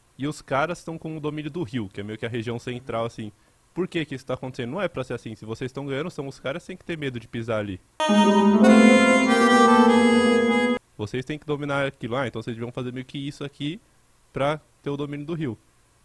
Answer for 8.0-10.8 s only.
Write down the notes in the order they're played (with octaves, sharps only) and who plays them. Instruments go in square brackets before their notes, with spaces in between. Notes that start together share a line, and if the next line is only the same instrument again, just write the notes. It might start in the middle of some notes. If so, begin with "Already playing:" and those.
Already playing: [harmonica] D#4
[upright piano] G#3
G3
G#3
A3
[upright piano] C4 [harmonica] F#4
[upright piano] B3 [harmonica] F4
[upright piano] C4
C4
[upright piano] A#3 [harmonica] G4
[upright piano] B3
[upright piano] A#3 [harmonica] G4
[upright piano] B3 [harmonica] A4
[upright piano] A#3
[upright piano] B3 [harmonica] G#4
[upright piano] A#3
B3
A#3
[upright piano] B3 [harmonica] G#4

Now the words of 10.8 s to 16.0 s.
Vocês têm que dominar aquilo. Ah, então vocês deviam fazer meio que isso aqui pra ter o domínio do rio.